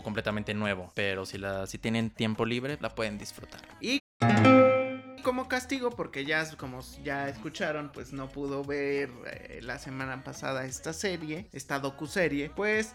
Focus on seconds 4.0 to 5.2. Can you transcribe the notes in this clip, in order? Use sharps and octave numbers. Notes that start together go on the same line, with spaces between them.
A#2
G#3
A2
C4